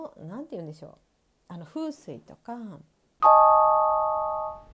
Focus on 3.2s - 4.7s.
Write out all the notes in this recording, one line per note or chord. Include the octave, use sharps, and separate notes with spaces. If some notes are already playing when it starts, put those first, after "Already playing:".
D#5 G#5 A5 C#6 D#6